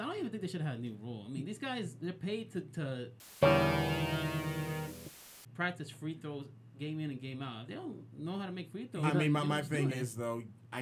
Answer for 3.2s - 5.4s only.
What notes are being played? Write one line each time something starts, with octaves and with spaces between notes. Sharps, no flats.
E2 B2 D3 D#3 G3 E4 C#5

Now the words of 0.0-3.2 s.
I don't even think they should have had a new rule. I mean, these guys, they're paid to, to